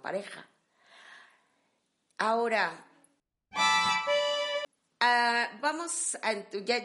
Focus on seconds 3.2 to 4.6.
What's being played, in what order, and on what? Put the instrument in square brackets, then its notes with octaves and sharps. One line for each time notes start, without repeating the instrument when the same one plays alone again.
[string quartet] G5 A5 B5 D6 E6
D5 B5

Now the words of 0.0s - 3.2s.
pareja. Ahora,